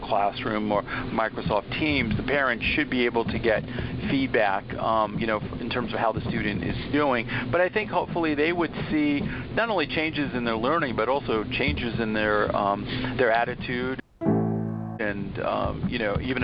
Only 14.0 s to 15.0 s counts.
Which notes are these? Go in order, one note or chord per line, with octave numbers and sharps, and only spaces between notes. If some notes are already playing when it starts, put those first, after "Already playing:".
E4
A1 A2 E3 A3 G4